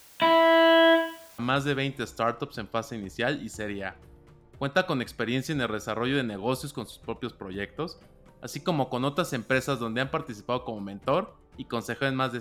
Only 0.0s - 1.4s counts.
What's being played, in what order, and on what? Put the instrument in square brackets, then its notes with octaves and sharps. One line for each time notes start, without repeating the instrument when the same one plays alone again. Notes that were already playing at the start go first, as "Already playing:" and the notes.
[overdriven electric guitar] E4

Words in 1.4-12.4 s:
más de 20 startups en fase inicial y serie A. Cuenta con experiencia en el desarrollo de negocios con sus propios proyectos, así como con otras empresas donde han participado como mentor y consejero en más de